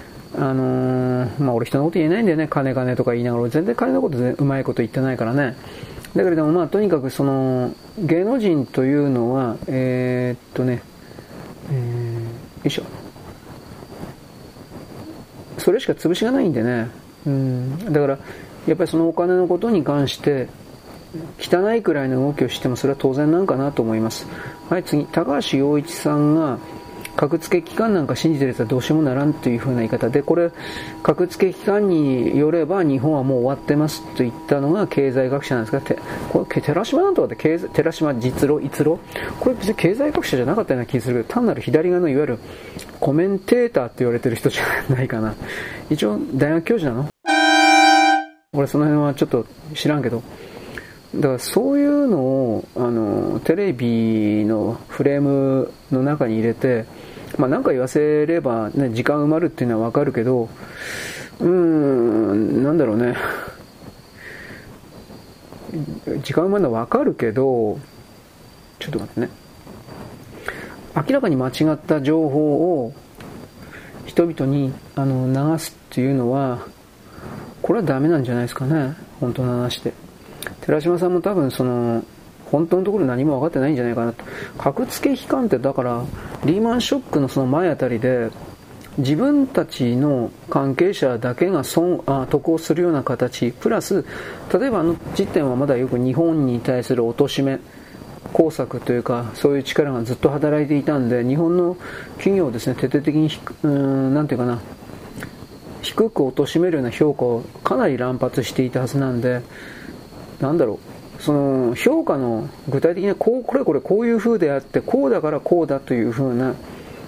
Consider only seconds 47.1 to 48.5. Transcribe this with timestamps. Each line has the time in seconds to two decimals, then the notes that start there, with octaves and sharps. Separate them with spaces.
47.28 D#4 E4 F#5 G5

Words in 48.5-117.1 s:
俺その辺はちょっと知らんけど。だからそういうのをあのテレビのフレームの中に入れて、まあ、何か言わせれば、ね、時間埋まるっていうのはわかるけど、うーん、なんだろうね。時間埋まるのはわかるけど、ちょっと待ってね。明らかに間違った情報を人々にあの流すっていうのは、これはダメなんじゃないですかね。本当の話で。寺島さんも多分その、本当のところ何も分かってないんじゃないかなと。格付け機関ってだから、リーマンショックのその前あたりで、自分たちの関係者だけが損あ得をするような形、プラス、例えばあの時点はまだよく日本に対する貶め、工作というか、そういう力がずっと働いていたんで、日本の企業をですね、徹底的に、うん、なんていうかな、低く貶めるような評価をかなり乱発していたはずなんで、なんだろう、その評価の具体的なこうこれこれこういう風であってこうだからこうだという風な、